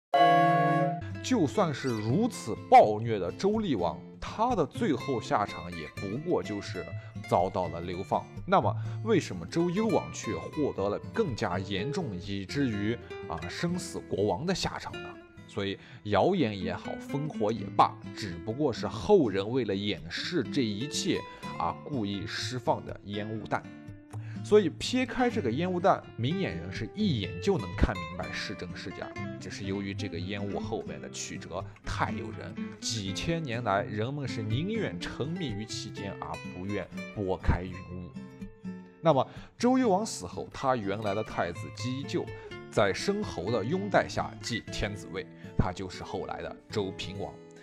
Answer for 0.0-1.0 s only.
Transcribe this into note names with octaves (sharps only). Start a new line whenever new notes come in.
D3 E3 C#5 F5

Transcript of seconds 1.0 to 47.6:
就算是如此暴虐的周厉王，他的最后下场也不过就是遭到了流放。那么，为什么周幽王却获得了更加严重，以至于啊生死国王的下场呢？所以，谣言也好，烽火也罢，只不过是后人为了掩饰这一切啊故意释放的烟雾弹。所以，撇开这个烟雾弹，明眼人是一眼就能看明白是真是假。只是由于这个烟雾后面的曲折太诱人，几千年来人们是宁愿沉迷于其间，而不愿拨开云雾。那么周幽王死后，他原来的太子姬就，在申侯的拥戴下继天子位，他就是后来的周平王。